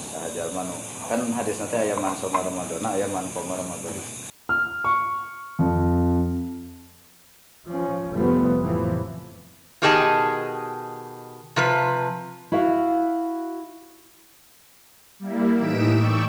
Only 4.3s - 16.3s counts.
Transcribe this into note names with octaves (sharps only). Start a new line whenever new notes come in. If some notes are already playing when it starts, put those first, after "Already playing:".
F6
C#6
F2
F3 C#4
F1 F3 G3 A3 B3
A2 C3 E3 F3
B2 D#3 G4 G#4 D#5 A5
C3 F3 B4
E4 F#4 E5 F5
G3 A#3 E4
A2 E3 D#4 B6 D7 E7
D5 G5 C#6 E6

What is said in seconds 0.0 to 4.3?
Hajar Manu. Kan hadis nanti aya man soma Ramadan, aya man koma Ramadan.